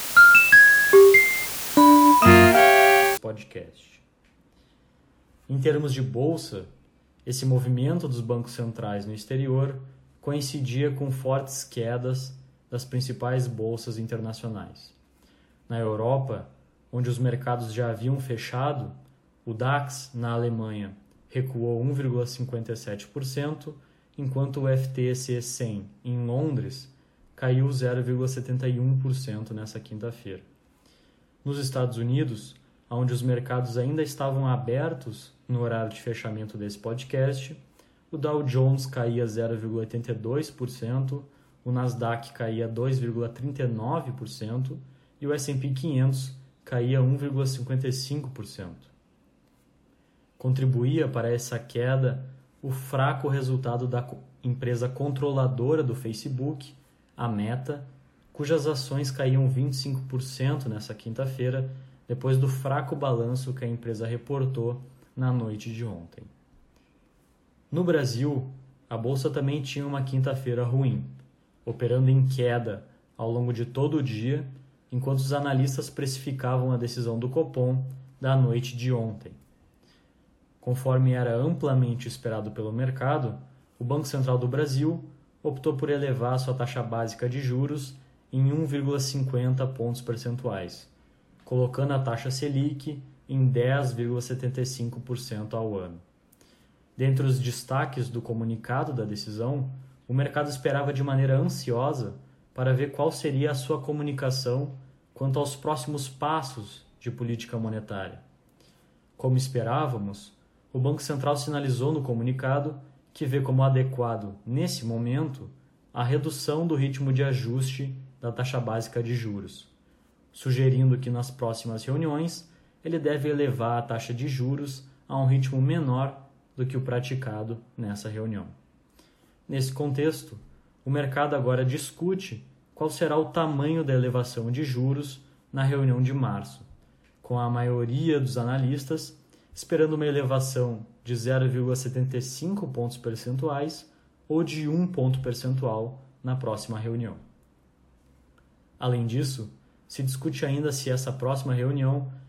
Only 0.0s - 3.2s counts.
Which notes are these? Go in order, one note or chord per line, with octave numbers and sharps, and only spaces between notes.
F6
E7
G#6
G4
C7
D4 B5
F#2 A#3 F4 E5 D#6
G4 C#5 F5